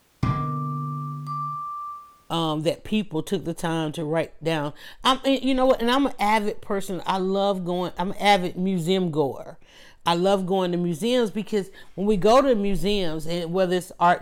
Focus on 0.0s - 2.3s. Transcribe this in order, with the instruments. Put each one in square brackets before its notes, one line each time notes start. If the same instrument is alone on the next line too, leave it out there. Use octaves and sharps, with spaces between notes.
[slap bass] B2 D3 A#3 [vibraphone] D6
[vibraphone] D6